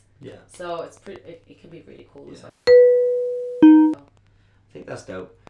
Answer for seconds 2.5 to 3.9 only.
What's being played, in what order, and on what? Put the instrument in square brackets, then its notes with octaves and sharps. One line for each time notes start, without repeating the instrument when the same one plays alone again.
[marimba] B4
[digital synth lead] D#4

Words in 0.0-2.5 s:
yeah. So it's pretty. It, it can be really cool as Yeah.